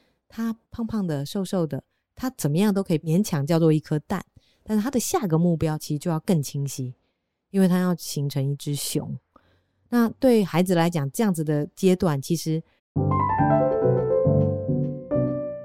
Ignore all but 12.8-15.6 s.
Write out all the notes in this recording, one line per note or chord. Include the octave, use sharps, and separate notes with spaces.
G2 D3 G3 C4
C6
B5
A5
D3 A3 D4 G5
E5
C5
A4
C3 F#3 C4 B4
A4
C5
G2 D3 A3
D3 F#3 B3
C3 F#3 B3 D4 D5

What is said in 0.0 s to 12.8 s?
它胖胖的、瘦瘦的，它怎么样都可以勉强叫做一颗蛋。但是它的下个目标其实就要更清晰，因为它要形成一只熊。那对孩子来讲，这样子的阶段，其实